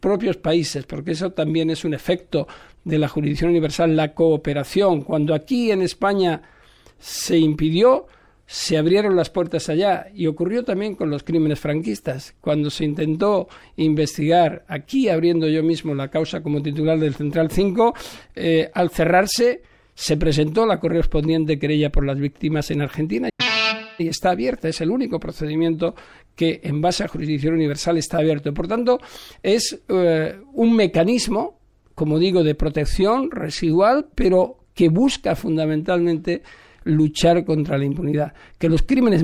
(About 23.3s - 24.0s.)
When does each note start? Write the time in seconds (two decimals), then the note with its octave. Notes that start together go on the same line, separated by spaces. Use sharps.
23.41 B3
23.48 A3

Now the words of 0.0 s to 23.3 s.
propios países, porque eso también es un efecto de la jurisdicción universal, la cooperación. Cuando aquí en España se impidió, se abrieron las puertas allá y ocurrió también con los crímenes franquistas. Cuando se intentó investigar aquí, abriendo yo mismo la causa como titular del Central 5, eh, al cerrarse se presentó la correspondiente querella por las víctimas en Argentina